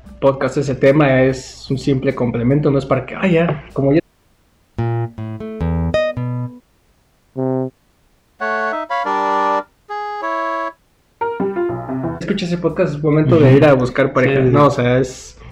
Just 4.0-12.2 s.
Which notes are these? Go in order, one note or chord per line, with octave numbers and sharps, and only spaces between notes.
A#2
A2
A3
E2
D#5
B2
C3
A3 C#5 F#5
D#4 E5
C#5 F5 B5
G3 D4 A#4 D5
G#4
E4 C#5
A#4
G3
F4
B1
C3
E2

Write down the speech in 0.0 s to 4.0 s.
podcast, ese tema es un simple complemento, no es para que, ah, ya, como ya